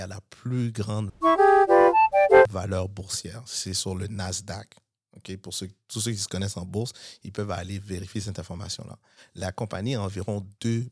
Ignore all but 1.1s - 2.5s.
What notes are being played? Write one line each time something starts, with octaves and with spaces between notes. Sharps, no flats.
E4 C#6
G4 G#4
F4 G4 B4 D5
A5
D5 G5
G4 A4 C5 F5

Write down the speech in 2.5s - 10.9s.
valeur boursière. C'est sur le Nasdaq. OK? Pour ceux, tous ceux qui se connaissent en bourse, ils peuvent aller vérifier cette information-là. La compagnie a environ 2